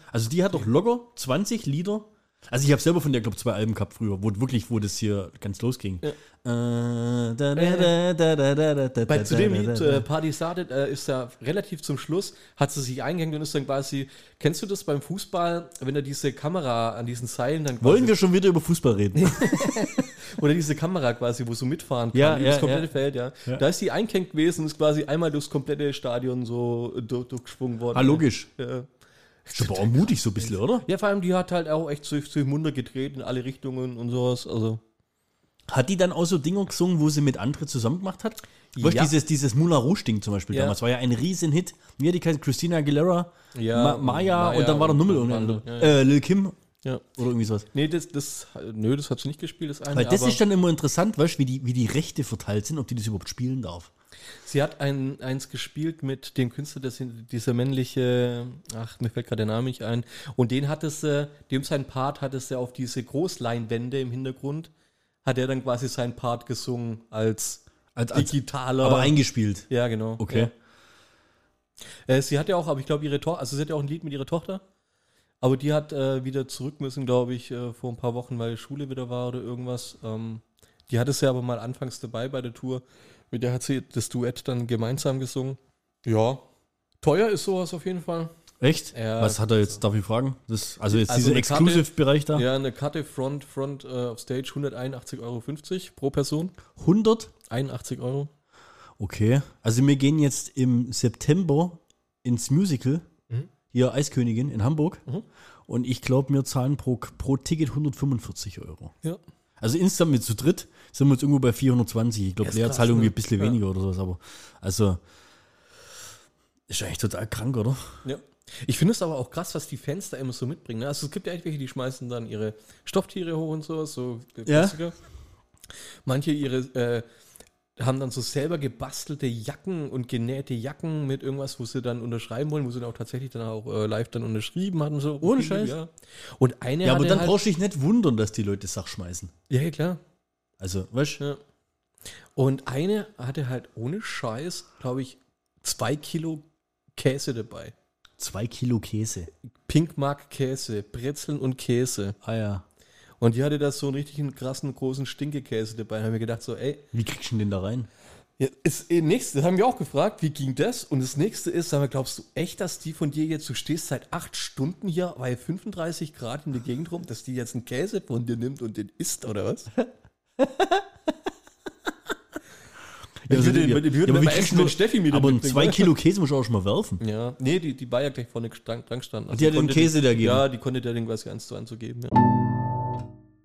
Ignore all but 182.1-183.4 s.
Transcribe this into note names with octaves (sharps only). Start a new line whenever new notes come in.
G#1 B2 A5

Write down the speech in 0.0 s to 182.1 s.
Also die hat doch locker 20 Lieder. Also ich habe selber von der Club zwei Alben gehabt früher, wo wirklich, wo das hier ganz losging. Bei zu dem Lied äh, Party Started äh, ist ja relativ zum Schluss, hat sie sich eingehängt und ist dann quasi, kennst du das beim Fußball, wenn da diese Kamera an diesen Seilen dann quasi Wollen wir schon wieder über Fußball reden? Oder diese Kamera quasi, wo so mitfahren kann, ja, ja das komplette ja. Feld, ja. ja. Da ist sie eingehängt gewesen und ist quasi einmal durchs komplette Stadion so äh, durchgesprungen worden. Ah, logisch. Ja. Ist aber auch mutig so ein bisschen, oder? ja, vor allem die hat halt auch echt durch, durch Munter gedreht in alle Richtungen und sowas, also. Hat die dann auch so Dinger gesungen, wo sie mit anderen zusammen gemacht hat? Weißt, Ja. dieses, dieses Moulin Rouge-Ding zum Beispiel Ja. damals, war ja ein Riesenhit. Wie hat die geheißen? Christina Aguilera, Ja, Ma Maya, Maya und dann war der Nummel andere, anderer. ja, Äh, Lil Kim Ja. oder irgendwie sowas. Nee, das, das, nö, das hat sie nicht gespielt, das eine. Weil das ist dann immer interessant, weißt du, wie die, wie die Rechte verteilt sind, ob die das überhaupt spielen darf. Sie hat ein, eins gespielt mit dem Künstler, das, dieser männliche, ach, mir fällt gerade der Name nicht ein. Und den hat es, äh, dem sein Part hat es ja auf diese Großleinwände im Hintergrund, hat er dann quasi sein Part gesungen als, Als, als, digitaler. aber eingespielt. ja, genau. Okay. Ja. Äh, sie hat ja auch, aber ich glaube, ihre Tochter, also sie hat ja auch ein Lied mit ihrer Tochter. Aber die hat äh, wieder zurück müssen, glaube ich, äh, vor ein paar Wochen, weil Schule wieder war oder irgendwas. Ähm, die hat es ja aber mal anfangs dabei bei der Tour. Mit der hat sie das Duett dann gemeinsam gesungen. Ja. Teuer ist sowas auf jeden Fall. Echt? Ja. Was hat er jetzt, darf ich fragen? Das, also jetzt Also dieser Exclusive-Bereich da? Ja, eine Karte Front, Front äh, auf Stage 181,50 Euro pro Person. 100? 81 Euro. Okay. Also wir gehen jetzt im September ins Musical, Mhm. hier Eiskönigin in Hamburg. Mhm. Und ich glaube, wir zahlen pro, pro Ticket 145 Euro. Ja. Also insgesamt mit zu dritt sind wir jetzt irgendwo bei 420. Ich glaube, Ja, Lea krass, zahlt irgendwie ne? ein bisschen Ja. weniger oder sowas. Aber also ist ja echt total krank, oder? Ja. Ich finde es aber auch krass, was die Fans da immer so mitbringen. Ne? Also es gibt ja echt welche, die schmeißen dann ihre Stofftiere hoch und sowas, so Ja. Klassiker. Manche ihre äh, haben dann so selber gebastelte Jacken und genähte Jacken mit irgendwas, wo sie dann unterschreiben wollen, wo sie dann auch tatsächlich dann auch äh, live dann unterschrieben hatten. So. Ohne Scheiß? Ja. Und eine Ja, aber dann halt, brauchst du dich nicht wundern, dass die Leute Sach schmeißen. Ja, ja, klar. Also, weißt du? Ja. Und eine hatte halt ohne Scheiß, glaube ich, zwei Kilo Käse dabei. Zwei Kilo Käse. Pinkmark Käse, Brezeln und Käse. Ah ja. Und die hatte da so einen richtigen krassen, großen Stinkekäse dabei. Da haben wir gedacht so, ey, Wie kriegst du denn den da rein? ja, ist eh nächste, das haben wir auch gefragt, wie ging das? Und das nächste ist, sagen wir, glaubst du echt, dass die von dir jetzt, du stehst seit acht Stunden hier bei 35 Grad in der Gegend rum, dass die jetzt einen Käse von dir nimmt und den isst, oder was? Ja, Ich würde- ja. ich würde aber wie kriegst essen, wenn Steffi mir den Aber zwei? Kilo Käse musst du auch schon mal werfen. Ja, nee, die, die war ja gleich vorne dran, dran gestanden. Also die hat den Käse die, da gegeben? Ja, die konnte der den quasi eins zu eins so geben. Ja.